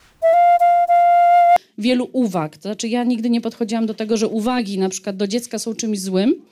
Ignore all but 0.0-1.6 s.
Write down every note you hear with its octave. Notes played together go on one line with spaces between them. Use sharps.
E5
F5
F5
F5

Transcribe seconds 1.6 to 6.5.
wielu uwag. To znaczy, ja nigdy nie podchodziłam do tego, że uwagi na przykład do dziecka są czymś złym.